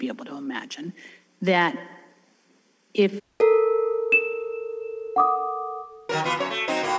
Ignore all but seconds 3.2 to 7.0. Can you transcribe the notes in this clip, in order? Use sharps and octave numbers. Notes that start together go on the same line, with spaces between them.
A4 A#4
E7
F#5 D6 D#6
D#3 F#3 A#4
E3 B3 F4
F#2 C#5
A3
F#3 C4 D#4
A2 A#3